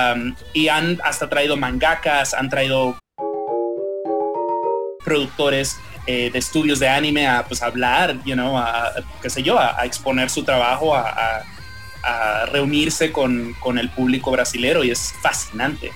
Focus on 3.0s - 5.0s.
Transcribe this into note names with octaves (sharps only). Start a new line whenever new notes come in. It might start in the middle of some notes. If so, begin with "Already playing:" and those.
E4 G#4 C#5 G#5
G5
F4 A#4 D5 G#5
G4 B4 D5
E4 G#4 C#5 G5
G#5
F4 A4 D5 A#5
A#5
G4 A#4 C#5 A#5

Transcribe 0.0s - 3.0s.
Y han hasta traído mangakas, han traído